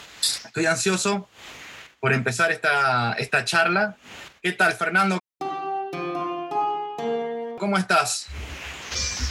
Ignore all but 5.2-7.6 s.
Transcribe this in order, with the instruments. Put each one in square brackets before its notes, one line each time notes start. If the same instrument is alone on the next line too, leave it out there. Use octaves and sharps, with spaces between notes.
[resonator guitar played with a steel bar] G4
F3
F4
G#4
A#3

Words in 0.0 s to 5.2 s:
Estoy ansioso por empezar esta, esta charla. ¿Qué tal, Fernando?